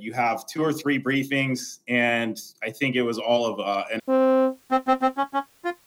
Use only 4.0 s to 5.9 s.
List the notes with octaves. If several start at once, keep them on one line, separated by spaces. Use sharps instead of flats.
C4
C4
C4
C4
C#4
C#4
F4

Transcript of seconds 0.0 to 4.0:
You have two or three briefings, and I think it was all of uh, an